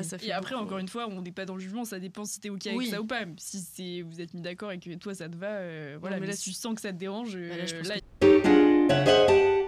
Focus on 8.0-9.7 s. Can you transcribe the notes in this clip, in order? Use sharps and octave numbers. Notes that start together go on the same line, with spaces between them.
D#4 G4 A4 C#5
D4 F4 G#4 D#5 F#5
C#3 C#5 E5 F#5
G#4 C5 D#5 E5 F#5
G4 F#5 A5